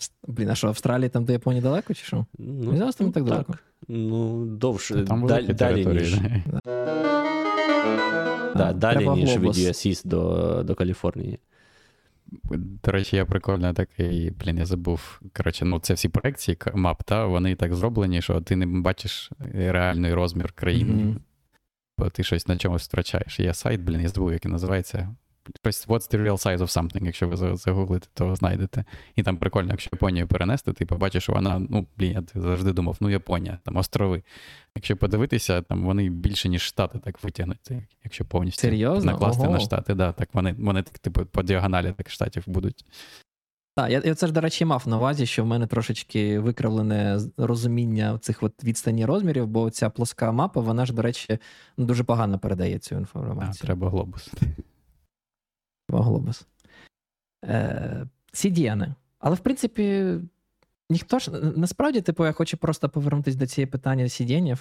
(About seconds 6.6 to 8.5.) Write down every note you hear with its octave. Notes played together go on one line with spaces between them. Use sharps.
B2
D#3
D4
D#4
G#4
D#4
D4
A2
B4
E3
B3
A#3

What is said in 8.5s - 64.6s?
да, далі, ніж від глобус. US East до, до Каліфорнії. До речі, я прикольно такий, блін, я забув. Коротше, ну це всі проекції мап, та вони так зроблені, що ти не бачиш реальний розмір країни, Мгм. бо ти щось на чомусь втрачаєш. Є сайт, блін, я забув, як він називається. Щось What's the real size of something, якщо ви загуглите, то знайдете. І там прикольно, якщо Японію перенести, ти побачиш, що вона, ну, блін, я завжди думав, ну Японія, там острови. Якщо подивитися, там вони більше, ніж штати так витягнуті, якщо повністю Серйозно? накласти Ого. на штати, да, так вони, вони так, типу, по діагоналі так штатів будуть. Так, я, я це ж, до речі, мав на увазі, що в мене трошечки викривлене розуміння цих от відстані розмірів, бо ця плоска мапа, вона ж, до речі, ну, дуже погано передає цю А, інформацію. треба глобус. Глобус. Е, CDN. Але, в принципі, ніхто ж насправді, типу, я хочу просто повернутися до цієї питання CDN.